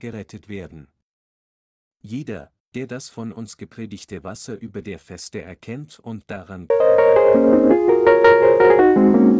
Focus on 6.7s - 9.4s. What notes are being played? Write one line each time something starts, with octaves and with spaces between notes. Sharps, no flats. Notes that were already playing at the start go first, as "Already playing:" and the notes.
Already playing: A#4 C#5
C5 D#5
A#4 C#5
G#4 C5
A#3 C#4
C4 D#4
F4 G#4
F#4 A#4
A#4 C#5
A#4 C#5
G#4 C5
F#4 A#4
G#4
D#4 F#4
G#3 C4
A#3 C#4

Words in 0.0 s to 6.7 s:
gerettet werden. Jeder, der das von uns gepredigte Wasser über der Feste erkennt und daran